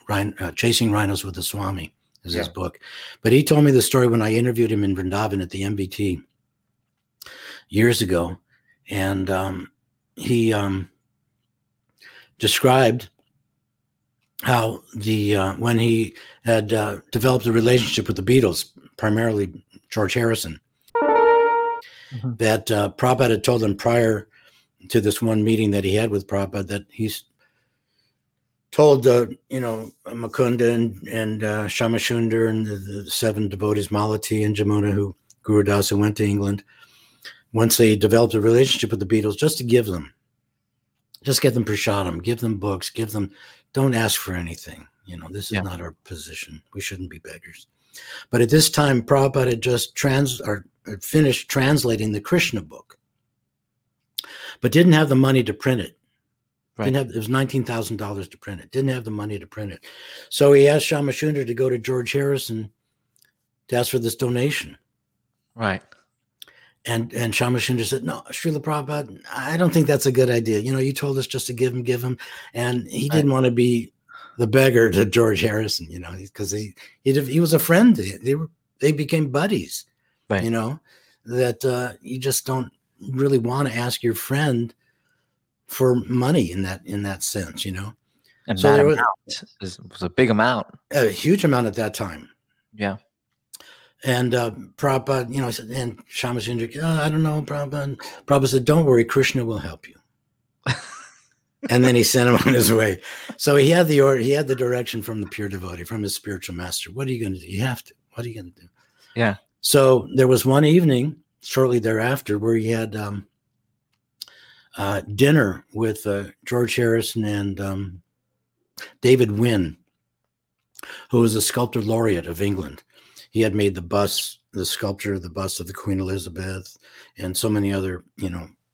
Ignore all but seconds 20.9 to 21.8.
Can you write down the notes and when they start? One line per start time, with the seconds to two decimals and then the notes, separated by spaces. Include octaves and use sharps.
20.95 A#4
21.02 D4
21.08 A4
21.15 A#4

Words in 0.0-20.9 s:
Rhin- uh, Chasing Rhinos with the Swami is his book. But he told me the story when I interviewed him in Vrindavan at the MVT years ago. And um, he um, described how the uh, when he had uh, developed a relationship with the Beatles, primarily George Harrison,